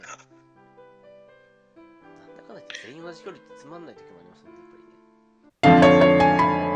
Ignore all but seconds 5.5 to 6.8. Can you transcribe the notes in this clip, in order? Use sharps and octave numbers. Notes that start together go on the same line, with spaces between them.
F2 D3 F3 F5
C#5
C#5
G#5
B5